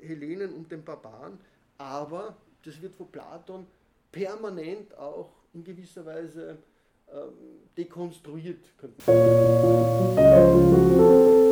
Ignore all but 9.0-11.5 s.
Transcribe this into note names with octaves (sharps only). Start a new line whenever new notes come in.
A#2 C#5
A#2
A#2
A#2
A#2
F#3
C#2 D#5
C#5
F3 C5
C#2 F4
F3 F#4
C4
A4
C4
C4 A4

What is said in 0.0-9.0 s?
Hellenen und den Barbaren, aber das wird von Platon permanent auch in gewisser Weise ähm, dekonstruiert, könnte